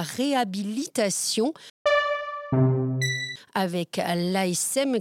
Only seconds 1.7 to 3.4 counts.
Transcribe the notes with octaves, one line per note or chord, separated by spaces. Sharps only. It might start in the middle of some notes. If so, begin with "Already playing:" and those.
D5
C3
B6